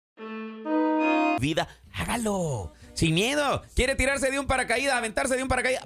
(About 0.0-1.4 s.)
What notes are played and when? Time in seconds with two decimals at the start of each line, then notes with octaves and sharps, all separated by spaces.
0.17 A3
0.66 D#4 B4
0.99 C#4 F4 D#6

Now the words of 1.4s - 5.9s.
vida, hágalo. Sin miedo. ¿Quiere tirarse de un paracaídas, aventarse de un paracaídas?